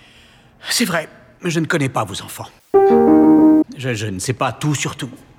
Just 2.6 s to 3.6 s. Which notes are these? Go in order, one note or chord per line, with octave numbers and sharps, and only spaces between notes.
G4
A#3
D#4
D#4
D#4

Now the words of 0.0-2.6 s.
C'est vrai, je ne connais pas vos enfants.